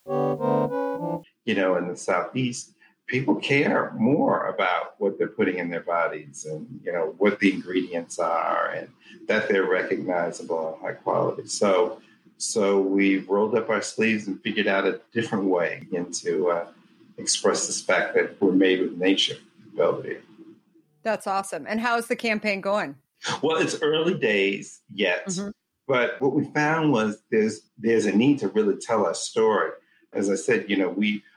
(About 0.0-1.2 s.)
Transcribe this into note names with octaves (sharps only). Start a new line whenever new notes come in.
D3 B3 G4 C#5
D3 A3 B3 A#4 C5
C#4 B4
E3 F3 D4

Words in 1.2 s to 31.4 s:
you know, in the southeast, people care more about what they're putting in their bodies and you know what the ingredients are and that they're recognizable and high quality so so we've rolled up our sleeves and figured out a different way to uh, express this fact that we're made with nature Belvedere. that's awesome and how's the campaign going well it's early days yet mm-hmm. but what we found was there's there's a need to really tell our story as i said you know we